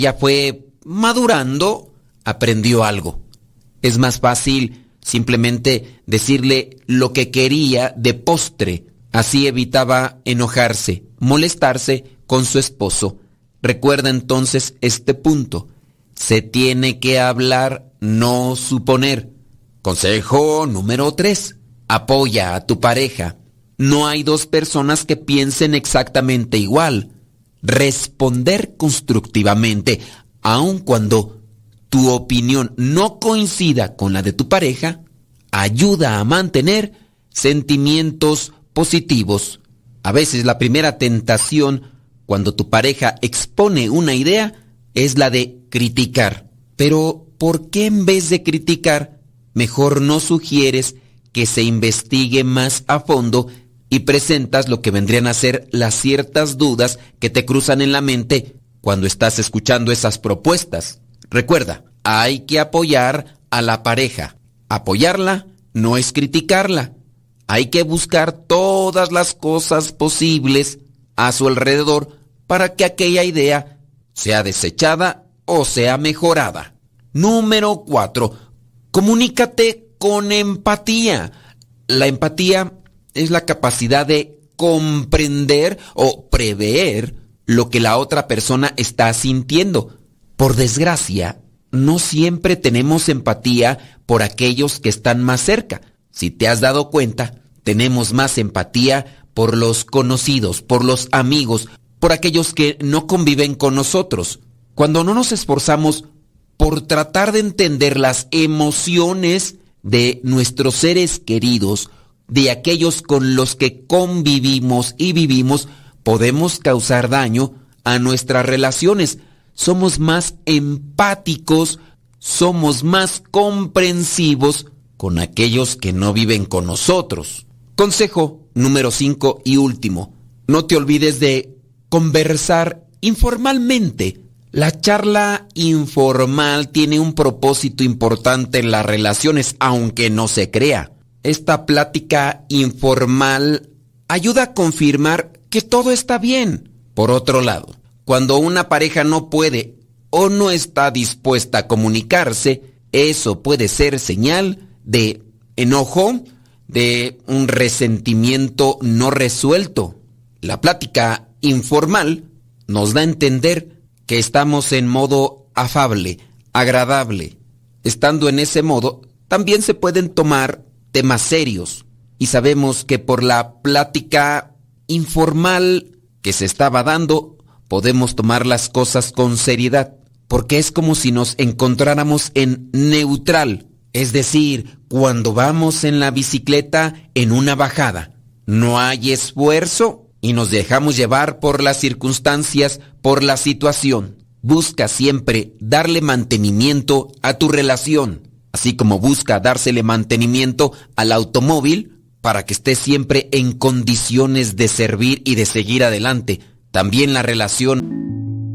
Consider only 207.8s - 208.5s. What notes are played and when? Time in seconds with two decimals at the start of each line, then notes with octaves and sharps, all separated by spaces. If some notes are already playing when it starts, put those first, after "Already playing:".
Already playing: E3 A3 B3 E4
207.91 C#4
208.09 A2
208.27 A2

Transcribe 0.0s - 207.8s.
ella fue madurando, aprendió algo. Es más fácil simplemente decirle lo que quería de postre. Así evitaba enojarse, molestarse con su esposo. Recuerda entonces este punto. Se tiene que hablar, no suponer. Consejo número 3. Apoya a tu pareja. No hay dos personas que piensen exactamente igual. Responder constructivamente aun cuando tu opinión no coincida con la de tu pareja, ayuda a mantener sentimientos positivos. A veces la primera tentación cuando tu pareja expone una idea es la de criticar. Pero ¿por qué en vez de criticar, mejor no sugieres que se investigue más a fondo y presentas lo que vendrían a ser las ciertas dudas que te cruzan en la mente cuando estás escuchando esas propuestas. Recuerda, hay que apoyar a la pareja. Apoyarla no es criticarla. Hay que buscar todas las cosas posibles a su alrededor para que aquella idea sea desechada o sea mejorada. Número 4. Comunícate con empatía. La empatía es la capacidad de comprender o prever lo que la otra persona está sintiendo. Por desgracia, no siempre tenemos empatía por aquellos que están más cerca. Si te has dado cuenta, tenemos más empatía por los conocidos, por los amigos, por aquellos que no conviven con nosotros. Cuando no nos esforzamos por tratar de entender las emociones de nuestros seres queridos, de aquellos con los que convivimos y vivimos, podemos causar daño a nuestras relaciones. Somos más empáticos, somos más comprensivos con aquellos que no viven con nosotros. Consejo número 5 y último. No te olvides de conversar informalmente. La charla informal tiene un propósito importante en las relaciones, aunque no se crea. Esta plática informal ayuda a confirmar que todo está bien. Por otro lado, cuando una pareja no puede o no está dispuesta a comunicarse, eso puede ser señal de enojo, de un resentimiento no resuelto. La plática informal nos da a entender que estamos en modo afable, agradable. Estando en ese modo, también se pueden tomar temas serios y sabemos que por la plática informal que se estaba dando, podemos tomar las cosas con seriedad, porque es como si nos encontráramos en neutral, es decir, cuando vamos en la bicicleta en una bajada. No hay esfuerzo y nos dejamos llevar por las circunstancias, por la situación. Busca siempre darle mantenimiento a tu relación, así como busca dársele mantenimiento al automóvil para que esté siempre en condiciones de servir y de seguir adelante. También la relación